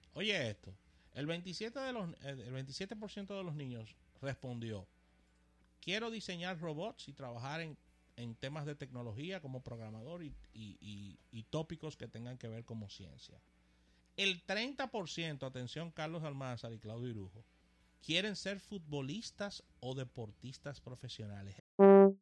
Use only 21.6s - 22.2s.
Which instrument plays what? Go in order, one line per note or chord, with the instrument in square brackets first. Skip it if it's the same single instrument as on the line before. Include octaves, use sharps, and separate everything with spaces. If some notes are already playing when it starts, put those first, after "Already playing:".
[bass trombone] G3